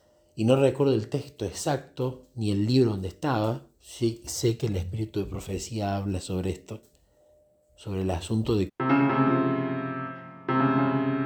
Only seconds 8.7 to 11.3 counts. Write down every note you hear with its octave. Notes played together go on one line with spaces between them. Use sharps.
C3
C#3
C#3
C3
F3
C3
C#3
C#3